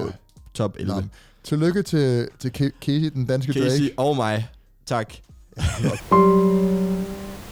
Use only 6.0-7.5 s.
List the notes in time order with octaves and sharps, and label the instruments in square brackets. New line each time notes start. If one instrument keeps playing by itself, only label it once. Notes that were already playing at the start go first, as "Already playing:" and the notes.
[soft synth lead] F#3 [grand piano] G3 C6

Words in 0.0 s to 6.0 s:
ja. top 11. Nå, tillykke til, til Ca- Casey, den danske Casey Drake. og mig. Tak. Og